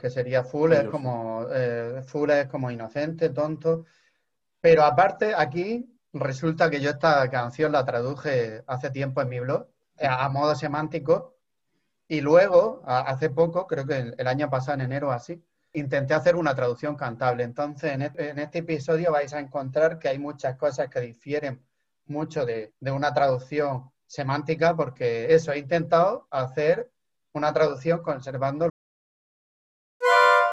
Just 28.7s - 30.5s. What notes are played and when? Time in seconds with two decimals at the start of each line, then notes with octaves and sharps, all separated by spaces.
30.02 B4
30.05 C6
30.08 F5
30.11 D5